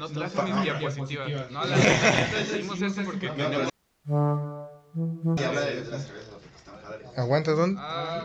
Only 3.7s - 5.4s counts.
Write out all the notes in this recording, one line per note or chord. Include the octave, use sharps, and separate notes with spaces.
D3
E3
E3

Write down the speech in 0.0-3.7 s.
No No, traje mis no, diapositivas. diapositivas. No, la neta hicimos esto porque pero tenemos.